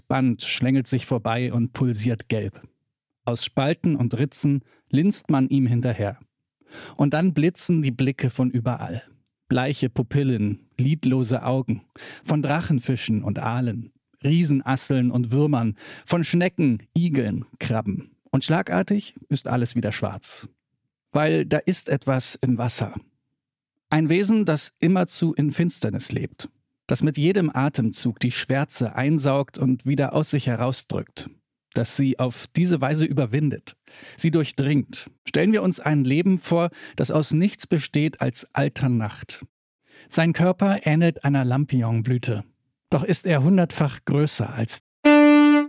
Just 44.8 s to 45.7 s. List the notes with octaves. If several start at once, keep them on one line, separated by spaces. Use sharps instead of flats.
D4